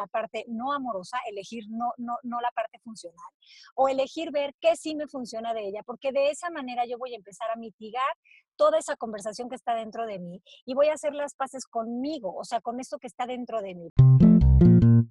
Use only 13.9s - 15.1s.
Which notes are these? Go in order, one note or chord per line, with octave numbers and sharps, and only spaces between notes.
C3
F3 A3
C2
A#2 F3
A#2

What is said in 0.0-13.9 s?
la parte no amorosa, elegir no, no, no la parte funcional, o elegir ver qué sí me funciona de ella, porque de esa manera yo voy a empezar a mitigar toda esa conversación que está dentro de mí y voy a hacer las paces conmigo, o sea, con esto que está dentro de mí.